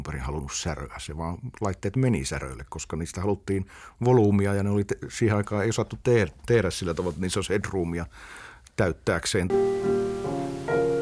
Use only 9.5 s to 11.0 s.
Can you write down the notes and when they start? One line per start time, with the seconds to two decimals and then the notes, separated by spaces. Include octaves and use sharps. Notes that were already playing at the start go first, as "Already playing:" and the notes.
Already playing: A#2 G3 G4
9.81 A#2 G3
10.24 C#3 F3
10.68 C#3 F3 A#4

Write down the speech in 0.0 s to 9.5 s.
perin halunnut säröä, se vaan laitteet meni säröille, koska niistä haluttiin volyymia ja ne oli te- siihen aikaan ei osattu tehdä, tehdä sillä tavalla, että niissä olisi headroomia täyttääkseen